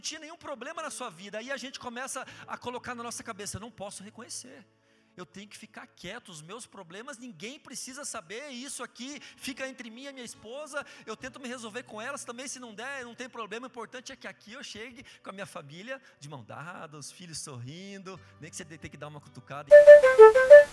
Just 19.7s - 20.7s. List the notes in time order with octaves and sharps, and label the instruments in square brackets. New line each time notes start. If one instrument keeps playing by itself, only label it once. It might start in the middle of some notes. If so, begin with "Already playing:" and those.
[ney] D5
D5
C5
A4
C5
D5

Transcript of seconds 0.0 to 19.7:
tinha nenhum problema na sua vida. Aí a gente começa a colocar na nossa cabeça: eu não posso reconhecer eu tenho que ficar quieto, os meus problemas ninguém precisa saber, isso aqui fica entre mim e minha esposa, eu tento me resolver com elas também, se não der, não tem problema, o importante é que aqui eu chegue com a minha família, de mão dada, os filhos sorrindo, nem que você tenha que dar uma cutucada